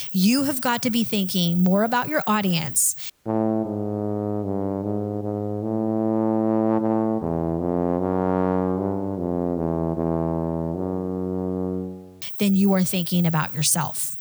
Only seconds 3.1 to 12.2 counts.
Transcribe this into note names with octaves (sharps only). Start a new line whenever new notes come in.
A2
G#2
G2
G#2
G#2
A2
A2
E2
F2
F#2
G2
F2
E2
E2
F#2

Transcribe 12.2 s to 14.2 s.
than you are thinking about yourself.